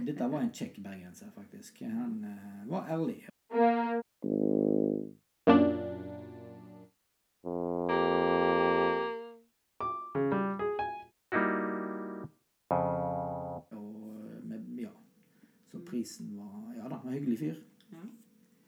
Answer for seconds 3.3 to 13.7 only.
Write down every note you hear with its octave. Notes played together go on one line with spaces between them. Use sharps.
A#3
G#1
F#2 A#2 D4
F2
A#3 G4
D6
C#3
G3
G#4
G#5
G3 A#3 D#4 E4 F#4
F2 C#3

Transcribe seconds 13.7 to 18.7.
og med, ja. Så prisen var Ja da, en hyggelig fyr.